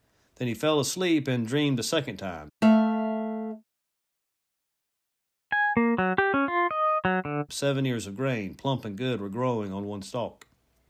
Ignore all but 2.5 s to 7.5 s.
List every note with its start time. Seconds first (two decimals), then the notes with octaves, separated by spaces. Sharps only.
2.62 A3 E5 F5
5.52 G#5
5.77 A#3
5.98 F#3
6.18 G4
6.34 C#4
6.48 F4
6.71 D#5
7.05 F#3
7.25 D3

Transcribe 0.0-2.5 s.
Then he fell asleep and dreamed a second time.